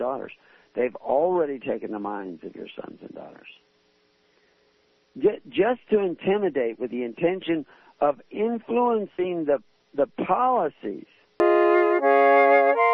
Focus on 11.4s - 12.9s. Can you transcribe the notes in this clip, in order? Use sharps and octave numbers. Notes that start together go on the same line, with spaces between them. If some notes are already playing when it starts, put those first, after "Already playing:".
Already playing: F4 G#4 D#5
C#4 G#4 C#5 F5
A#4 F5 C6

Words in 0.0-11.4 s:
daughters. They've already taken the minds of your sons and daughters. Just to intimidate with the intention of influencing the, the policies